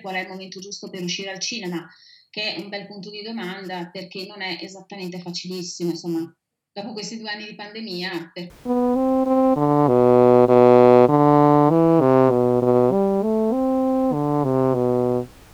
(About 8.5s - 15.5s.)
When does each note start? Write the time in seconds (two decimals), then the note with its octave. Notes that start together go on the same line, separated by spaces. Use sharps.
8.66 B3
8.96 C4
9.26 C4
9.56 D3
9.88 B2
10.48 B2
11.09 D3
11.70 E3
12.01 C3
12.31 B2
12.62 B2
12.92 G3
13.23 A3
13.53 C4
14.13 D3
14.44 C3
14.75 B2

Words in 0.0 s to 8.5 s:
qual è il momento giusto per uscire al cinema, che è un bel punto di domanda perché non è esattamente facilissimo, insomma, dopo questi due anni di pandemia, per